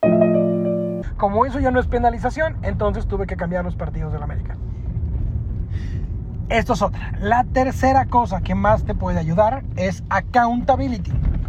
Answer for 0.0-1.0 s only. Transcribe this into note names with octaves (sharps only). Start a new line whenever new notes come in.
A2 F3 D#5
E5
D#5
D5
D5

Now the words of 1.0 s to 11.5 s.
Como eso ya no es penalización, entonces tuve que cambiar los partidos de la América. Esto es otra. La tercera cosa que más te puede ayudar es accountability.